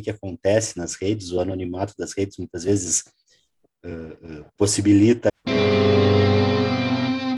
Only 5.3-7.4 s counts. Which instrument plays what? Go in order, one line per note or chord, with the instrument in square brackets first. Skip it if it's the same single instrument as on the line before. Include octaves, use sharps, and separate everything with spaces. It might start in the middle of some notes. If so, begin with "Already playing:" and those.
[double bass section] G2 G3 [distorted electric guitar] B2 E4 [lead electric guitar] C4 [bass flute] G#4